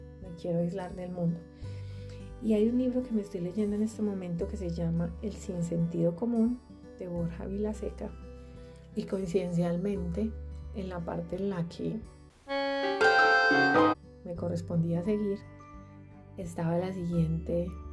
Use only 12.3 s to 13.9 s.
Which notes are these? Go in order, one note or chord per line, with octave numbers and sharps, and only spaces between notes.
C#4
G4
A4 C5 F5 G5
E6
C#3 F#4
G#2 B4 D#5 G5 C6 D#6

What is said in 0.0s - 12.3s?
me quiero aislar del mundo. Y hay un libro que me estoy leyendo en este momento que se llama El sinsentido común de Borja Vilaseca y coincidencialmente en la parte en la que